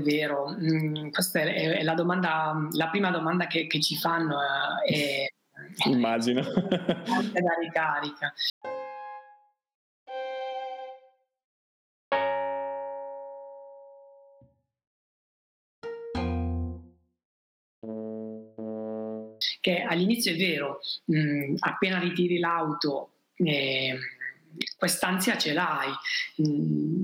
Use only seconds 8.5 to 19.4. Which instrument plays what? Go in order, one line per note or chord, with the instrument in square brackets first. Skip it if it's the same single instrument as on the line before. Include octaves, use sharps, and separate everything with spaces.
[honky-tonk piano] C5 [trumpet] G#5
[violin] C5 G5
[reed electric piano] C#5 G#5 A#5
[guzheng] A#4
[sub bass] E2 [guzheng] F3 G5 G#5 [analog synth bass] B3
[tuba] A2
A2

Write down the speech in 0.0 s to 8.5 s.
vero, mh, mm, questa è, è, la, domanda, la prima domanda che, che ci fanno eh, è, Immagino. la ricarica,